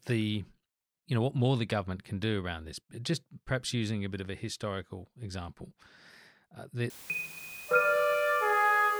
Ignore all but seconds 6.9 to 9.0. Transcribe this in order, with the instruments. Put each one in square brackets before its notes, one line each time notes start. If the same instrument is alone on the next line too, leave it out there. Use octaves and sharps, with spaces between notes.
[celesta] D#7
[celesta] B4 F6 D#7 [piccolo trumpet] D5
[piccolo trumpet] G#4